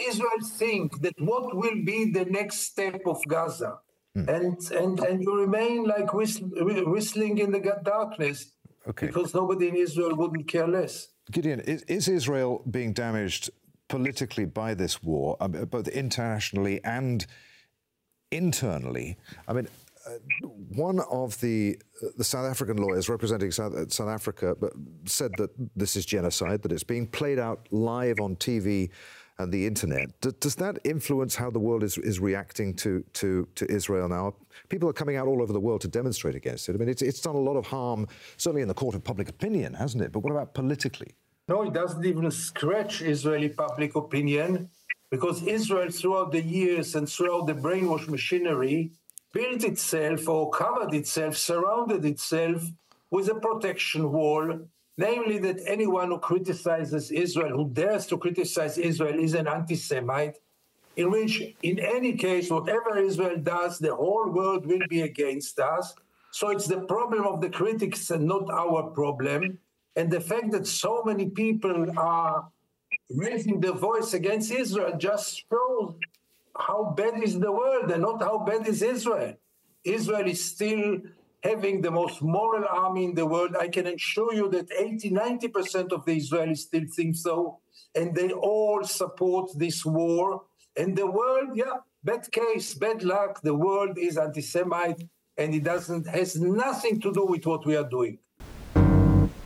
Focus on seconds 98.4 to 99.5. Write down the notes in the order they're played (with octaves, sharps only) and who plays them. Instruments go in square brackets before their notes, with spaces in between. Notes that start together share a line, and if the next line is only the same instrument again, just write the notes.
[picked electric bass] G1 F#2 D#3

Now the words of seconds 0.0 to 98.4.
Israel think that what will be the next step of Gaza? Mm. And, and, and you remain like whistling in the darkness okay. because nobody in Israel wouldn't care less. Gideon, is, is Israel being damaged politically by this war, um, both internationally and internally? I mean, uh, one of the uh, the South African lawyers representing South, uh, South Africa said that this is genocide, that it's being played out live on TV and the internet. Does that influence how the world is, is reacting to, to, to Israel now? People are coming out all over the world to demonstrate against it. I mean, it's, it's done a lot of harm, certainly in the court of public opinion, hasn't it? But what about politically? No, it doesn't even scratch Israeli public opinion because Israel, throughout the years and throughout the brainwash machinery, built itself or covered itself, surrounded itself with a protection wall, namely that anyone who criticizes Israel, who dares to criticize Israel, is an anti Semite, in which, in any case, whatever Israel does, the whole world will be against us. So it's the problem of the critics and not our problem. And the fact that so many people are raising their voice against Israel just shows how bad is the world and not how bad is Israel. Israel is still having the most moral army in the world. I can assure you that 80, 90% of the Israelis still think so. And they all support this war. And the world, yeah, bad case, bad luck. The world is anti Semite and it doesn't has nothing to do with what we are doing.